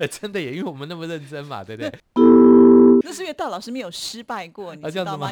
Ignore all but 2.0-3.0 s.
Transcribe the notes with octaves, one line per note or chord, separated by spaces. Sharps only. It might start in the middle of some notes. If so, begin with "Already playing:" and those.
B3 E4 G4 A4